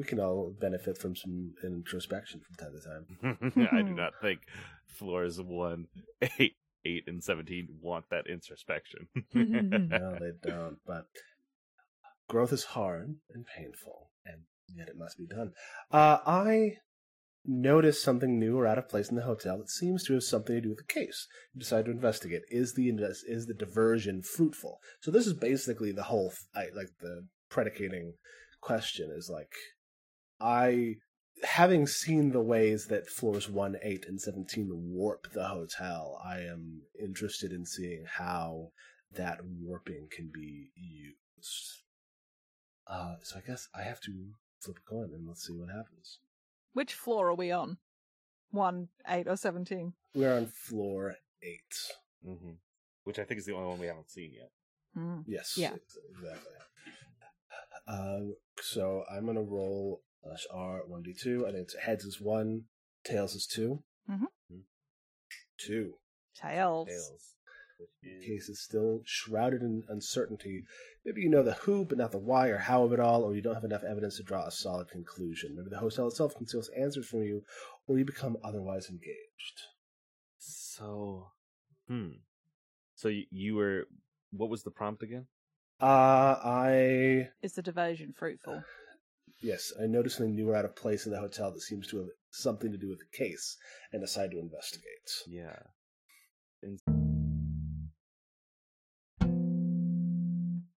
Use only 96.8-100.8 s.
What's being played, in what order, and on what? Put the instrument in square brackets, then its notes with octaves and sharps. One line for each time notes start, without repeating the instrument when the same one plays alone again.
[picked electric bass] D#1 D#2 D#3 A3
[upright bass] F3 B3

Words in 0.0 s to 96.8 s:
can all benefit from some introspection from time to time. I do not think floors one, eight, eight, and seventeen want that introspection. No, they don't. But growth is hard and painful, and yet it must be done. Uh, I noticed something new or out of place in the hotel that seems to have something to do with the case. You decide to investigate. Is the invest- is the diversion fruitful? So this is basically the whole th- I, like the predicating question is like I having seen the ways that floors 1, 8, and 17 warp the hotel, I am interested in seeing how that warping can be used. Uh, so I guess I have to flip a coin and let's see what happens. Which floor are we on? One, eight, or seventeen? We're on floor 8. hmm Which I think is the only one we haven't seen yet. Mm. Yes. Yeah. Exactly. Um, so I'm going to roll slash R 1d2. and it's heads is 1, tails is 2. Mhm. 2. Tails. Tails. The case is still shrouded in uncertainty. Maybe you know the who, but not the why or how of it all, or you don't have enough evidence to draw a solid conclusion. Maybe the hotel itself conceals answers from you, or you become otherwise engaged. So, hmm. So you, you were. What was the prompt again? Uh, I Is the diversion fruitful? yes, I noticed something new or out of place in the hotel that seems to have something to do with the case, and decide to investigate. Yeah. And